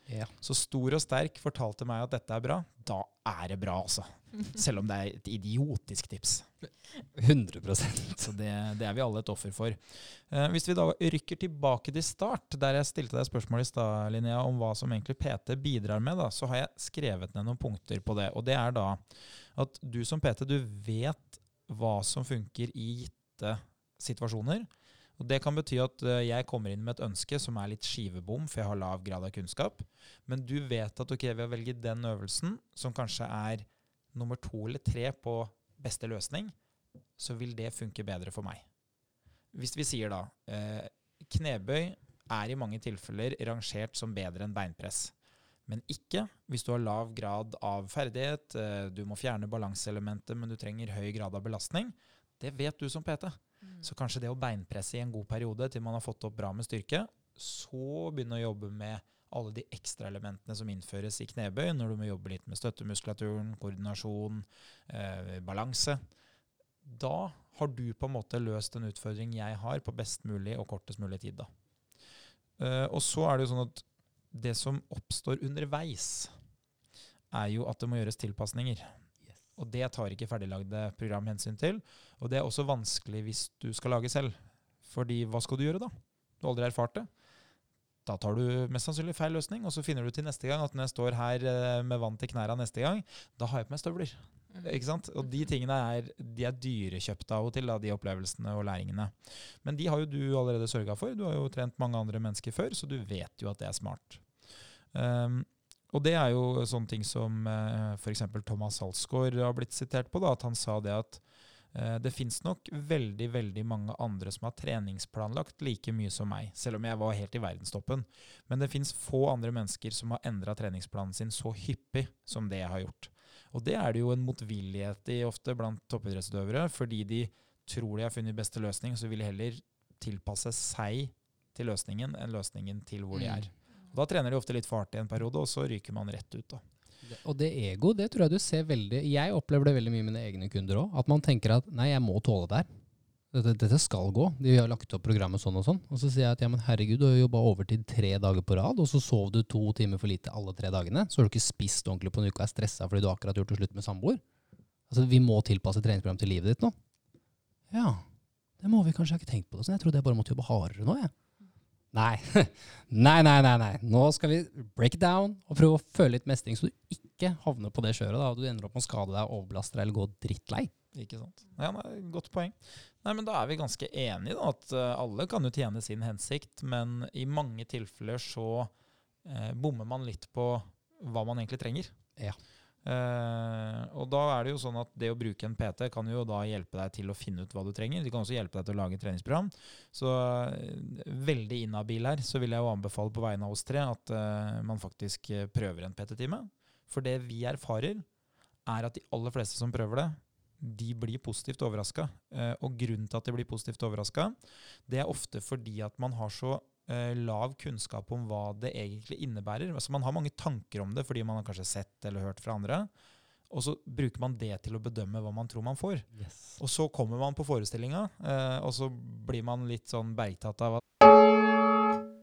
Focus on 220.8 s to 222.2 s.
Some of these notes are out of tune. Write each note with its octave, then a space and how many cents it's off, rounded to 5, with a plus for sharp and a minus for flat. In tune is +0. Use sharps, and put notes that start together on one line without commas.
A3 +10 G#4 +30 C#5 +30